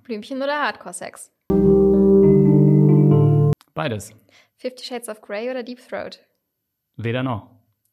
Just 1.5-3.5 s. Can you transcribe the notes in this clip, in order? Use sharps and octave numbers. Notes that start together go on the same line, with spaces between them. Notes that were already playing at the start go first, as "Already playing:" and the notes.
Already playing: C2 F3 G3 D#4 G4
D#3
G3
D3 D#4
D4
D3
D#4
D3
D4 F4
A2 F4 A4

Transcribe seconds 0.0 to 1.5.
Blümchen oder Hardcore-Sex?